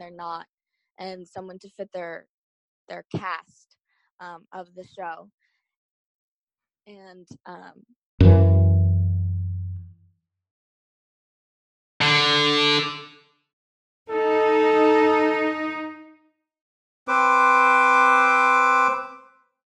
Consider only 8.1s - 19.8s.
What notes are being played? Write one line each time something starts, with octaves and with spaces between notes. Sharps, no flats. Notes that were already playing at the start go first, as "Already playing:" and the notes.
F#2 E3
D3
D#4 A4
C4 B4 C5 D6